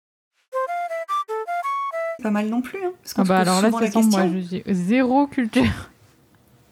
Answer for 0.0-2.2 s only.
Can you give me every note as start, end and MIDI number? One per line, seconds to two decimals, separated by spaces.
0.53 0.65 72
0.68 0.89 77
0.89 1.03 76
1.09 1.21 86
1.29 1.45 69
1.47 1.60 77
1.63 1.90 85
1.92 2.11 76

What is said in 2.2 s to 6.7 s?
pas mal non plus. Hein, parce Ah bah alors là, ça moi, question. je dis zéro culture.